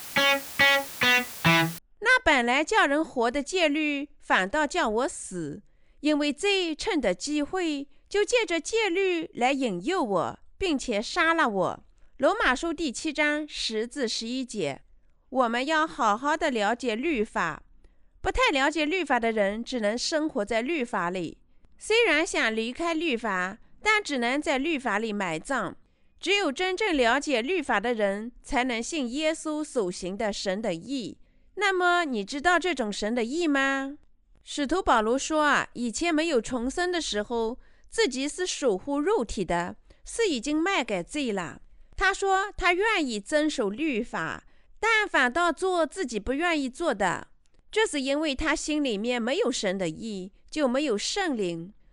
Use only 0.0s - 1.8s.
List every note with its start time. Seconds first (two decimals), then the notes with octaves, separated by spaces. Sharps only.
0.18 C#4
0.60 C#4
1.03 B3
1.46 E3